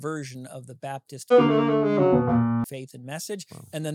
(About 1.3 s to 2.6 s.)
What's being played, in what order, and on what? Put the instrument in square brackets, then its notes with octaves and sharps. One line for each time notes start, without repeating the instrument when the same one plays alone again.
[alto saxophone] B3
[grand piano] D3 [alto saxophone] A#3
[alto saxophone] A3
A#3
A3
G#3
[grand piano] C#3 [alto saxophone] F#3
[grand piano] B2
A#2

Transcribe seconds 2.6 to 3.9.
faith and message, Wow. and then